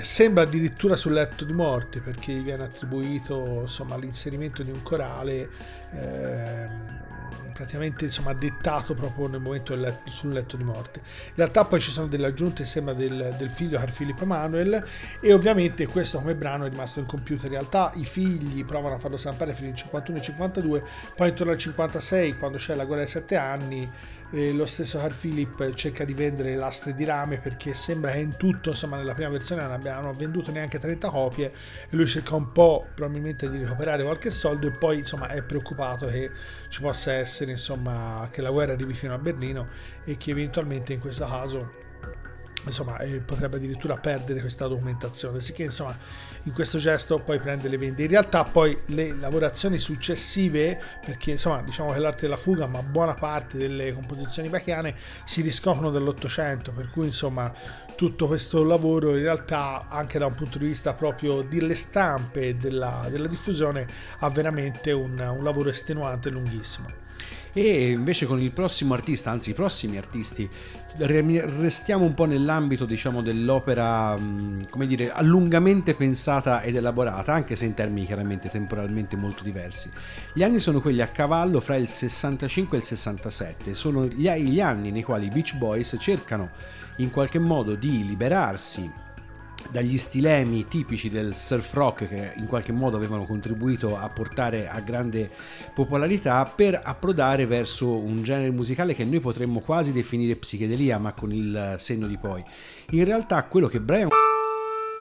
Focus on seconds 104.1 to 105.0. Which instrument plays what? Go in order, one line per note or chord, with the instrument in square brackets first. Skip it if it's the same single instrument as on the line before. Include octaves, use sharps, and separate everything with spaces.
[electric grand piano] A4 D6 E6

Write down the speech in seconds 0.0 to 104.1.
sembra addirittura sul letto di morte perché gli viene attribuito insomma, l'inserimento di un corale eh, praticamente insomma, dettato proprio nel momento letto, sul letto di morte. In realtà poi ci sono delle aggiunte sembra del, del figlio Carl Philip Emanuel e ovviamente questo come brano è rimasto incompiuto. In realtà i figli provano a farlo stampare fino al 51 e 52, poi intorno al 56 quando c'è la guerra dei sette anni eh, lo stesso Carl Philip cerca di vendere lastre di rame perché sembra che in tutto, insomma, nella prima versione non abbiano venduto neanche 30 copie e lui cerca un po' probabilmente di recuperare qualche soldo e poi, insomma, è preoccupato che ci possa essere, insomma, che la guerra arrivi fino a Berlino e che eventualmente in questo caso insomma eh, potrebbe addirittura perdere questa documentazione. Sicché insomma in questo gesto poi prende le vende. In realtà poi le lavorazioni successive perché insomma diciamo che l'arte della fuga ma buona parte delle composizioni bachiane si riscoprono dall'ottocento per cui insomma tutto questo lavoro in realtà anche da un punto di vista proprio delle stampe e della, della diffusione ha veramente un, un lavoro estenuante e lunghissimo e invece con il prossimo artista, anzi i prossimi artisti, restiamo un po' nell'ambito diciamo dell'opera, come dire, allungamente pensata ed elaborata, anche se in termini chiaramente temporalmente molto diversi. Gli anni sono quelli a cavallo fra il 65 e il 67, sono gli, gli anni nei quali i Beach Boys cercano in qualche modo di liberarsi dagli stilemi tipici del surf rock che in qualche modo avevano contribuito a portare a grande popolarità per approdare verso un genere musicale che noi potremmo quasi definire psichedelia ma con il senno di poi. In realtà quello che Brian